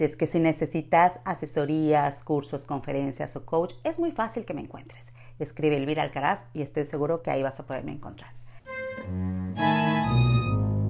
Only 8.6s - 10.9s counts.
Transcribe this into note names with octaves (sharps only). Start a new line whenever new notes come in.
C5
F#2
A2 D#3 E5 G#5 A5 B5
B1 A#2 D#6
G#1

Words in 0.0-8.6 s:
es que si necesitas asesorías, cursos, conferencias o coach, es muy fácil que me encuentres. Escribe Elvira Alcaraz y estoy seguro que ahí vas a poderme encontrar.